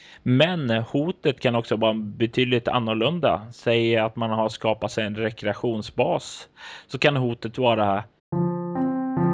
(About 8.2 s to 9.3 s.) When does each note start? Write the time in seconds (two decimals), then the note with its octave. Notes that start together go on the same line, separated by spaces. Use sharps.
8.32 F3
8.75 C4
9.17 F3